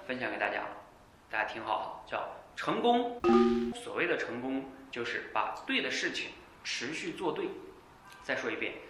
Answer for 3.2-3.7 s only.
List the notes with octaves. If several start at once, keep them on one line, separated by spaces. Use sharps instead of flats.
A#3 F4 F#4